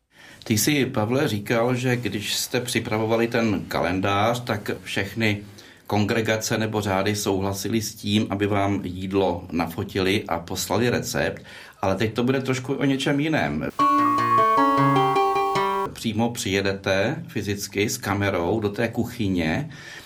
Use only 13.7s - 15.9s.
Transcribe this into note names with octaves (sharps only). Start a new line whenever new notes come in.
D4 C#6
A#2
D6
A#2
C#6
A3
C#4 A#5
C#3
G4
G4
G4
G3